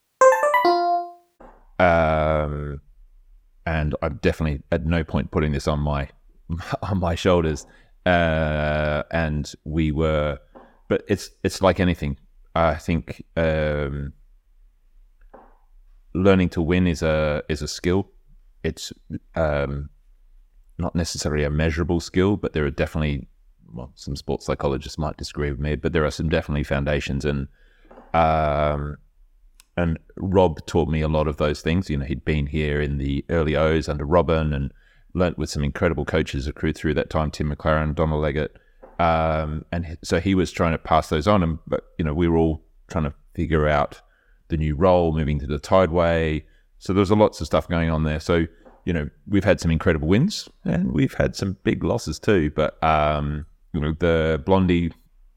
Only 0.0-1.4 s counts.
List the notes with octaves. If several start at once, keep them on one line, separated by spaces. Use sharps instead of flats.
C5
A5
D5
B5
F4